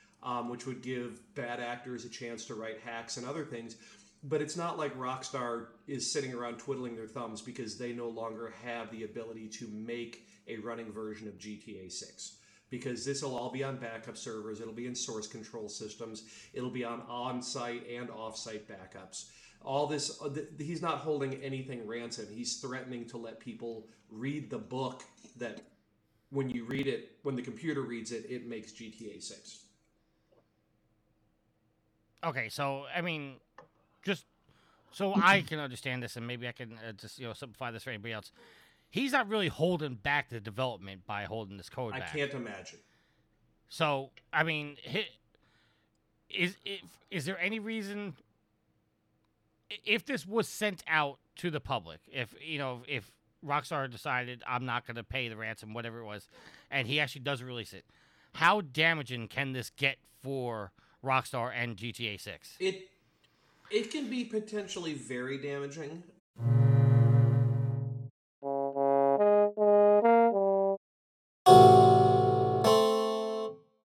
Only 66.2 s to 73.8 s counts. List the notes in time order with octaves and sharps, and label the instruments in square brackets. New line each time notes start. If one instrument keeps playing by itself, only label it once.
[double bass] A#2 C#3
[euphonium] C#3
C#3
G#3
G#3
A#3
G3
[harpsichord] A1 C3 F#4
A3 C4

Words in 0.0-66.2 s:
um, which would give bad actors a chance to write hacks and other things. But it's not like Rockstar is sitting around twiddling their thumbs because they no longer have the ability to make a running version of GTA 6 because this will all be on backup servers. It'll be in source control systems. It'll be on on-site and off-site backups. All this, uh, he's not holding anything ransom. He's threatening to let people read the book that, when you read it, when the computer reads it, it makes GTA 6. Okay, so I mean, just so I can understand this, and maybe I can uh, just you know simplify this for anybody else he's not really holding back the development by holding this code back. I back. can't imagine. So, I mean, is is there any reason if this was sent out to the public, if you know, if Rockstar decided I'm not going to pay the ransom, whatever it was, and he actually does release it, how damaging can this get for Rockstar and GTA Six? It it can be potentially very damaging.